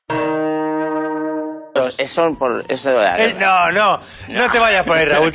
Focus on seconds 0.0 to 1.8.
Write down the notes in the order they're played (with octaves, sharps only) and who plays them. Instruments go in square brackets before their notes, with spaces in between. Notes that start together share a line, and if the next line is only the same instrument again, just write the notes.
[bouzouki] D#3 [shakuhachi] D#4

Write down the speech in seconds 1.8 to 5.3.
quintos, es- son por eso de la Es- guerra. no, no, no te vayas por ahí, Raúl.